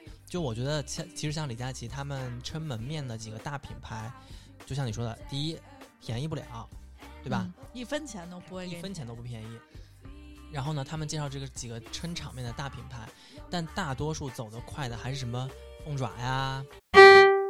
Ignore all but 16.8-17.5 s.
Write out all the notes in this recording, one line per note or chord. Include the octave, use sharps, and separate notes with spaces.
G4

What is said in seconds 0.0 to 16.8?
就我觉得像其实像李佳琦他们撑门面的几个大品牌，就像你说的，第一便宜不了，对吧？嗯一分钱都不会一分钱都不便宜。然后呢，他们介绍这个几个撑场面的大品牌，但大多数走得快的还是什么凤爪呀、